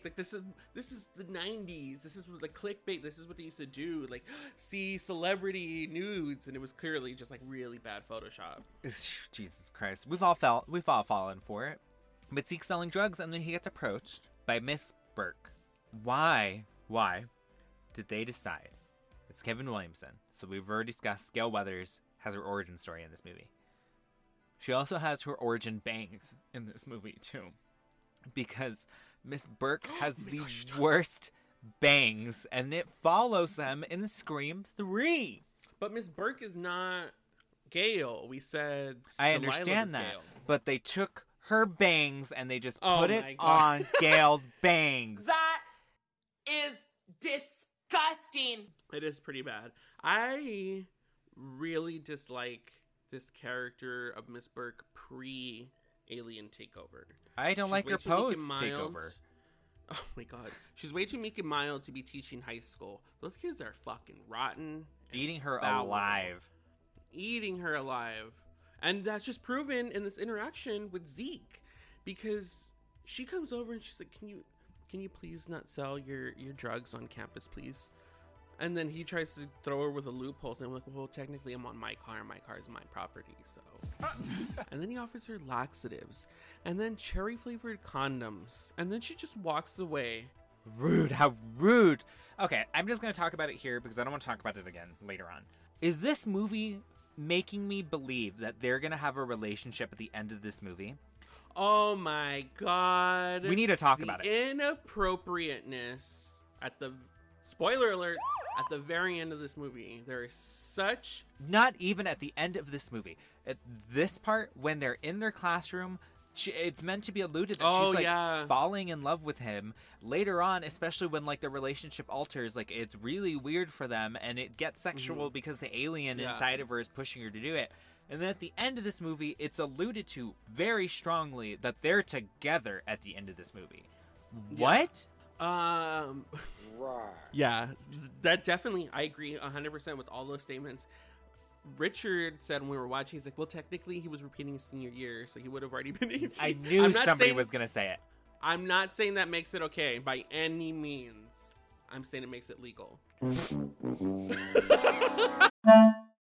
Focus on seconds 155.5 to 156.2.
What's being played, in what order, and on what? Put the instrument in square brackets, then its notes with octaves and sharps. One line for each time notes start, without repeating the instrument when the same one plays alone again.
[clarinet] A3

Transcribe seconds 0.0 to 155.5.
Like this is this is the '90s. This is what the clickbait. This is what they used to do. Like, see celebrity nudes, and it was clearly just like really bad Photoshop." Jesus Christ. We've all felt we've all fallen for it. But Zeke's selling drugs and then he gets approached by Miss Burke. Why, why did they decide? It's Kevin Williamson. So we've already discussed Gale Weathers has her origin story in this movie. She also has her origin bangs in this movie too. Because Miss Burke has oh the worst bangs and it follows them in Scream 3. But Miss Burke is not Gale. We said I Delilah understand that. Gale. But they took her bangs and they just Oh put my it God. on Gale's bangs. That is disgusting. It is pretty bad. I really dislike this character of Miss Burke pre Alien Takeover. I don't She's like way her too post takeover. Oh my god. She's way too meek and mild to be teaching high school. Those kids are fucking rotten. Eating her foul. alive. Eating her alive. And that's just proven in this interaction with Zeke. Because she comes over and she's like, Can you can you please not sell your, your drugs on campus, please? And then he tries to throw her with a loophole. And I'm like, well, technically, I'm on my car, and my car is my property, so. and then he offers her laxatives, and then cherry flavored condoms, and then she just walks away. Rude. How rude. Okay, I'm just going to talk about it here because I don't want to talk about it again later on. Is this movie making me believe that they're going to have a relationship at the end of this movie? Oh my god! We need to talk The about it. Inappropriateness at the spoiler alert at the very end of this movie. There is such Not even at the end of this movie. At this part, when they're in their classroom, she, it's meant to be alluded that Oh, she's like yeah. falling in love with him. Later on, especially when like the relationship alters, like it's really weird for them, and it gets sexual because the alien Mm-hmm. Yeah. inside of her is pushing her to do it. And then at the end of this movie, it's alluded to very strongly that they're together at the end of this movie. What? Um, yeah, that definitely, I agree 100% with all those statements. Richard said when we were watching, he's like, well, technically, he was repeating his senior year, so he would have already been 18. I knew I'm not somebody saying- was gonna say it. I'm not saying that makes it okay by any means. I'm saying it makes it legal.